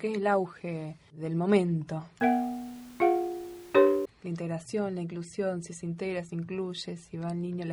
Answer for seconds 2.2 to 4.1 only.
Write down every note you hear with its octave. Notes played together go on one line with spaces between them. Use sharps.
B3 A#4 E5 F#5
F4 G#4 F5 F#5
D4 G4 A#4 B4 C#5 C6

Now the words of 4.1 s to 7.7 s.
La integración, la inclusión, si se integra, se incluye, si va el niño a la